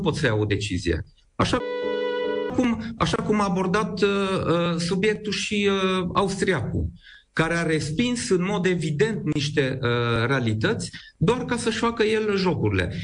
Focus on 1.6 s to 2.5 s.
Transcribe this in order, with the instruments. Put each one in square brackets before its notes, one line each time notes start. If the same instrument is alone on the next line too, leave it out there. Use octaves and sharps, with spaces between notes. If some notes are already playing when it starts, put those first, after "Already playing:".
Already playing: [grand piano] G#3 D4 A4 [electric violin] B4
[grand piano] G#3 D4 A4
G#3 D4 A4